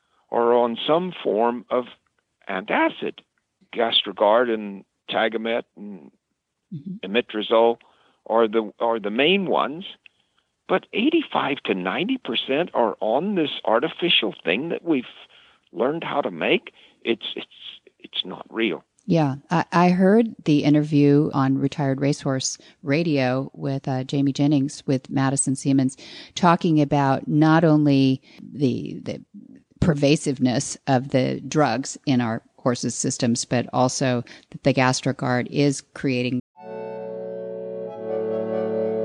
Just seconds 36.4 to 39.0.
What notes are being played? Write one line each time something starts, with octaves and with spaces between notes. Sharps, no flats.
B2 F#3 A3 F#5 A5
A2 F#3 A3 E5 G#5
D5 F#5
C#5 E5
D5 F#5
F#5